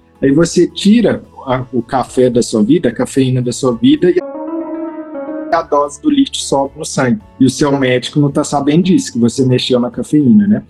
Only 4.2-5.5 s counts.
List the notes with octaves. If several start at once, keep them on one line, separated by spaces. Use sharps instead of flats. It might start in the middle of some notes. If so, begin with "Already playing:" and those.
C#4
D#4
E4
D#4
E4
D#4
C#4
D#4